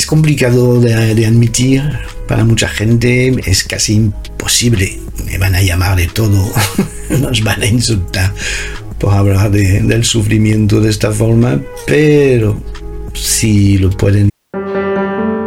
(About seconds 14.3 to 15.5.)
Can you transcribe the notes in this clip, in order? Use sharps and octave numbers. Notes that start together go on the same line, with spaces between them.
G3
G3
G3
A3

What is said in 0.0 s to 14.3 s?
complicado de, admitir para mucha gente, es casi imposible. Me van a llamar de todo, nos van a insultar por hablar del sufrimiento de esta forma, pero si lo pueden